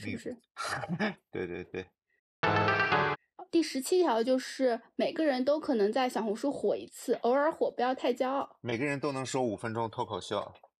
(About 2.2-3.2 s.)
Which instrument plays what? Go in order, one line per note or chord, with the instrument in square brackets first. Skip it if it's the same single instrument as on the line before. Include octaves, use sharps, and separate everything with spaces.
[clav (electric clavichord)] E3 A4
G#2
A4
G4
G4
D3 F#3 G#4